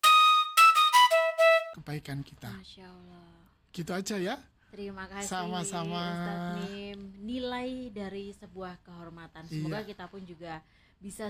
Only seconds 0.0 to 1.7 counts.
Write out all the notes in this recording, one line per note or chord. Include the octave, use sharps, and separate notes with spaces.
D#6
E6
D#6
B5
E5
E5